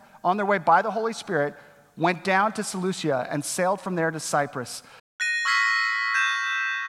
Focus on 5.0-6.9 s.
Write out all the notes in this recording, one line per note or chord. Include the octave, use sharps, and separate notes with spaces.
F#6 A#6 D#7
C#6 E6 F6 G#6 B6 C7
G6 G#6 D#7 E7